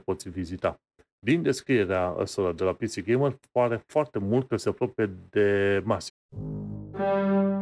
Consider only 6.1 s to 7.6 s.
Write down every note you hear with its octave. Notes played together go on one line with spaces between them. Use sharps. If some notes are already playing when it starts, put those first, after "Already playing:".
G#1
G3